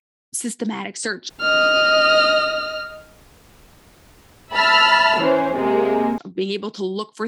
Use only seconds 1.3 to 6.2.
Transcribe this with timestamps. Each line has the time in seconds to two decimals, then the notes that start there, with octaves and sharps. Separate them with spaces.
1.42 D#5 F6
4.52 E5 A5 B5 E6 F6
5.19 E3 C#4 C5
5.55 C3 G#3 A#3